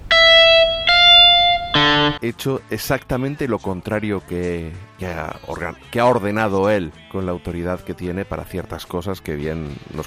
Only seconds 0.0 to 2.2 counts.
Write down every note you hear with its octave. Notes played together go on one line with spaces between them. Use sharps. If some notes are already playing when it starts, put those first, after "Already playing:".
E5
F5
D3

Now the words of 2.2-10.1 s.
hecho exactamente lo contrario que, que, ha, ordenado él con la autoridad que tiene para ciertas cosas que bien nos